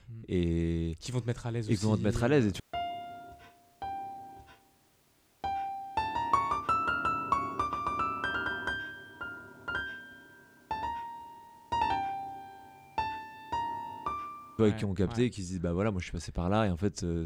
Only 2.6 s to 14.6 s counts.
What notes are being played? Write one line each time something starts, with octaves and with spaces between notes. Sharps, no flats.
F5
G5
G5
A5
A#5
C#6
D6
E6
F6
E6
C#6
D6
D6
D6
E6
G6
F6
G6
G6
F6
F6
G6
A5
A#5
A#5
A5
G5
A5
A#5
D6